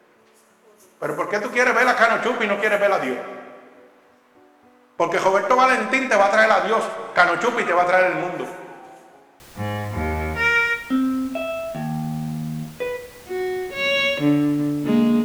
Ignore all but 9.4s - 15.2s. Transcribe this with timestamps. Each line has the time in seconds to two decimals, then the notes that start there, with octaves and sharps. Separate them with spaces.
9.57 G#2
9.92 D#2
10.37 A#4
10.90 C4
11.35 E5
11.75 D#2
12.80 B4
13.27 F#4
13.73 C#5
14.21 D3
14.82 G#3 A#3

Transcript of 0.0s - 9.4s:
Pero ¿por qué tú quieres ver a Cano Chupi y no quieres ver a Dios? Porque Roberto Valentín te va a traer a Dios, Cano Chupi te va a traer el mundo.